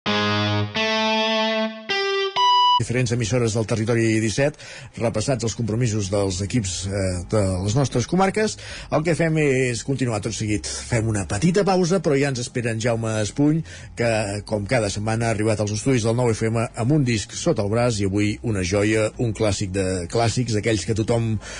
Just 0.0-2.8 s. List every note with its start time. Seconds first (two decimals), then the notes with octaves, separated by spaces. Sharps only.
0.07 G#2 G#3
0.76 A3
1.90 G4
2.37 B5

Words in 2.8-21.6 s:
diferents emissores del territori 17, repassats els compromisos dels equips eh, de les nostres comarques, el que fem és continuar tot seguit. Fem una petita pausa, però ja ens espera en Jaume Espuny, que com cada setmana ha arribat als estudis del 9FM amb un disc sota el braç i avui una joia, un clàssic de clàssics, aquells que tothom